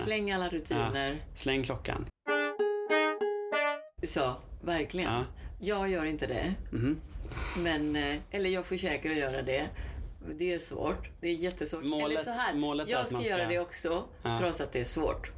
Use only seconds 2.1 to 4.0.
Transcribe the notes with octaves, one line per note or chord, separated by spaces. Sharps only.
D4 G#4
G#4
D#4 G#4
G#4
D4 D#5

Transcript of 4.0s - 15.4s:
Så, verkligen. Ja. Jag gör inte det. Mhm. Men, eh, eller jag försöker att göra det. Det är svårt. Det är jättesvårt. Målet- eller så här, målet jag ska, ska- göra det också, Ja. trots att det är svårt.